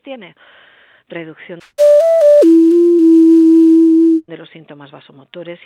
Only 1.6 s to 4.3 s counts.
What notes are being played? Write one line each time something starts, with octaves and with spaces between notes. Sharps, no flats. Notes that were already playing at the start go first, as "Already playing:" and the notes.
D5
E5
D5
E4
F4
E4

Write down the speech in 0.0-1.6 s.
tiene? reducción